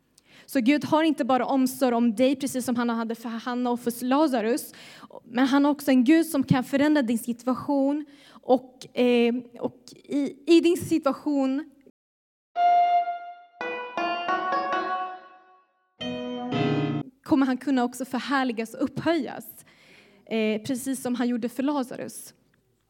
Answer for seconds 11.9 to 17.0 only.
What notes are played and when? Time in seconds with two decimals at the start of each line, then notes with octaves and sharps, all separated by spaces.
12.57 F5
13.61 B4
13.97 F4
14.28 F#4
14.52 C#5
14.72 F#4
16.01 B3 D#5
16.52 A#2 D3 D#3 C#4 D4 G#4